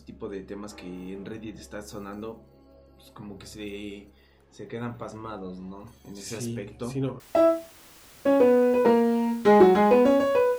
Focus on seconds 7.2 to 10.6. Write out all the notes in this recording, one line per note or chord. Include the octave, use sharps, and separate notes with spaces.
E4 E5
C#4 C#5
B3 B4
B4
A#3 A#4
G#3 G#4
F#3 F#4
G#3 G#4
B3 B4
C#4 C#5
C#5
B4